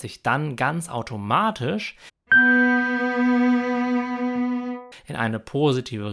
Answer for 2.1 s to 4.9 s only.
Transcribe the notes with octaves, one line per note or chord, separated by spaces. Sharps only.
B3 G6